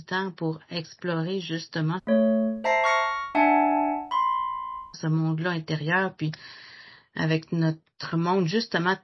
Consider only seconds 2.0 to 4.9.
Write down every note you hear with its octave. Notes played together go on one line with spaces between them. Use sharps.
A3 C#5
C5 E5 A5 A#5 A#6 C7
C#6 F6 A#6 C#7
D4 E5 F#5 G#5 A5
B5 C6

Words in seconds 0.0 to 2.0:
temps pour explorer justement